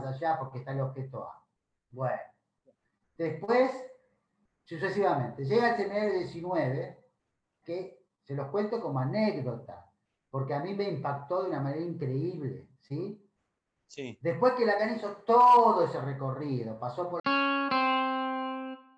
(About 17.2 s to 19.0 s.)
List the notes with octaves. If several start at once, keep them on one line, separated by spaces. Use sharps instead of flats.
C#4
C4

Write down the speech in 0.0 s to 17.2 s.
allá porque está el objeto A. Bueno. Después sucesivamente. Llega el seminario 19, que se los cuento como anécdota, porque a mí me impactó de una manera increíble, ¿sí? Sí. Después que Lacan hizo todo ese recorrido, pasó por